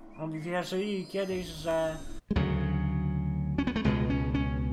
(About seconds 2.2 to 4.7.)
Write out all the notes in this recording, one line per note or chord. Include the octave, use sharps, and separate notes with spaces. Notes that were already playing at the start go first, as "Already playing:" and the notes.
G#3
D2 C#3 F#3
C#4
B3
A3
C#2 B2 G#3
C#4
C#4